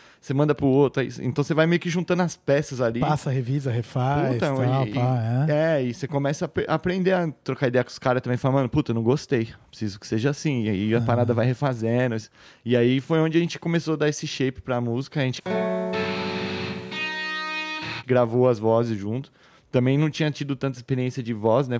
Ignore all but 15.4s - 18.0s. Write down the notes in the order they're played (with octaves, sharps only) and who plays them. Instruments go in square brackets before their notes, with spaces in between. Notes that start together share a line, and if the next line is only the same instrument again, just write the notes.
[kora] F#3 A3
[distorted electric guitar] G2 B2 [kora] A4
[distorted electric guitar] D#4
E2 A#2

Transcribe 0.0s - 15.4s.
você manda pro outro. aí- Então você vai meio que juntando as peças ali. Passa, revisa, refaz, Puta, tal, e, pá, é. é, e você começa a aprender a trocar ideia com os caras também, falando, mano, puta, não gostei, preciso que seja assim. E aí a parada vai refazendo. E aí foi onde a gente começou a dar esse shape pra música, a gente